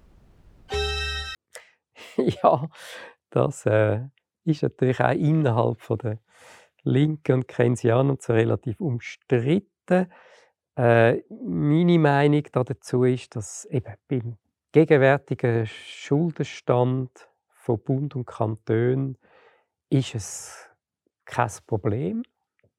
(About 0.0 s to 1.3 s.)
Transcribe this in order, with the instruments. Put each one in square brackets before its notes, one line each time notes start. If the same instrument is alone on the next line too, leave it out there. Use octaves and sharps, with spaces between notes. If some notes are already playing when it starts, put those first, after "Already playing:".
[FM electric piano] D2 G#4 G5 [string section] E6 G6 A#6